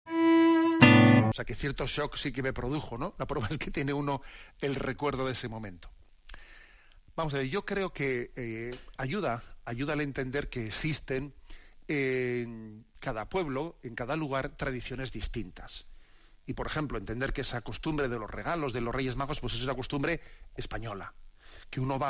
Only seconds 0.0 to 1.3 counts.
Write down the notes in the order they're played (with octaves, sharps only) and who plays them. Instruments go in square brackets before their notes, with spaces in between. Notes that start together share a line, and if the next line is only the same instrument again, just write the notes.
[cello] E4
[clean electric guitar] C2 B3 D4 [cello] A2